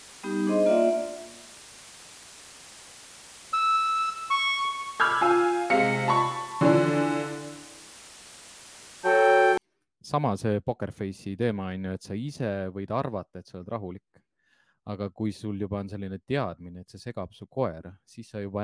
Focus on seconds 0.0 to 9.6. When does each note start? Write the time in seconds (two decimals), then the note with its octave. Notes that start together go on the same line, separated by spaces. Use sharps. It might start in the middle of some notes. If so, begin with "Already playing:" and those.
0.23 G3 B3 D#4 G4
0.47 D4 G#4 C5 D#5 C6
0.66 A#3 F4 D5 E5 F#5
3.53 E6
4.30 C#6
5.00 B5 D6 E6 F6 G6 G#6
5.21 F4 G#5 E6
5.70 C3 G#3 F5 C#7
6.08 A5 B5 C#6
6.61 D3 E3 F3 D4
9.05 F#3 A4 G5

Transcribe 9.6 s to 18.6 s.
sama see poker face'i teema on ju, et sa ise võid arvata, et sa oled rahulik. aga kui sul juba on selline teadmine, et see segab su koera, siis sa juba